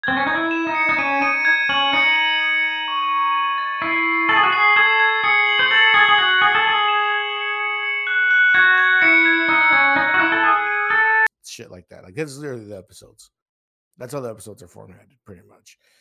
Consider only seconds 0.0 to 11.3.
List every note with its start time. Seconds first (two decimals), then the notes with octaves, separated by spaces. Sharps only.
0.03 C4 G#6
0.17 C#4
0.27 D#4 G#6
0.35 E4
0.51 E7
0.67 D#4
0.75 C#7
0.89 D#4
0.98 C#4 D#7
1.21 D#4 D#7
1.45 G#6
1.69 C#4 F#7
1.93 D#4 C#7
2.16 F#7
2.40 F#7
2.64 C#7
2.88 C#6
3.11 C#6
3.34 A6
3.58 A6
3.82 E4 C7
4.06 C7
4.29 A4 F#7
4.36 G#4
4.43 F#4
4.50 G#4 C7
4.76 A4 G#6
5.00 G#6
5.24 G#4 C#7
5.47 F#7
5.59 C5
5.71 A4 F#7
5.94 G#4 G#6
6.09 G#4
6.18 F#4 G#6
6.42 G#4 G#6
6.55 A4
6.65 G#4 C#7
6.88 E7
7.12 G#6
7.37 C#7
7.60 C#7
7.83 C#7
8.07 F#6
8.31 F#6
8.54 F#4 G#6
8.78 G#6
9.02 E4 C#7
9.25 G#6
9.48 D#4 E6
9.73 C#4 G#6
9.96 D#4 C#7
10.14 F#4
10.20 E4 E6
10.32 A4
10.44 G#4 G#6
10.67 D#7
10.90 A4 E6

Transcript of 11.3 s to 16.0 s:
Shit like that like that's literally the episodes. That's how the episodes are formatted pretty much.